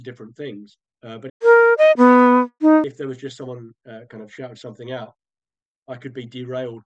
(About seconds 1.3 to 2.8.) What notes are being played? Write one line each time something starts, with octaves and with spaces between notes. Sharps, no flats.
A#4
D#5
B3
D#4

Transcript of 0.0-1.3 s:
of different things. Uh, but